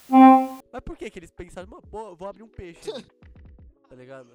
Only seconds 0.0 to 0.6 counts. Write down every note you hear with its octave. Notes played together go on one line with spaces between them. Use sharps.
C4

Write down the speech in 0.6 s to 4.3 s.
Mas por que que eles pensaram, mano, pô, vou abrir um peixe. aqui?" tá ligado?